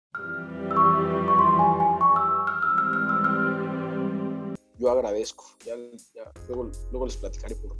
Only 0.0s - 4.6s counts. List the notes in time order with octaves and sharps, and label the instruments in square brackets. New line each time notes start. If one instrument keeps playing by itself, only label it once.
[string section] F2 E3 G3 [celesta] F6
[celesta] E6
C#6
C#6
C6
G#5
G#5
C#6
E6
F6
[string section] G#2 E3 G3 C4 [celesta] E6
[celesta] F6
F6
E6
F6